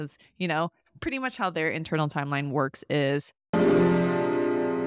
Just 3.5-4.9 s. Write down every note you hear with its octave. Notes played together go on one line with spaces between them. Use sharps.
C3 F3 G#3 D4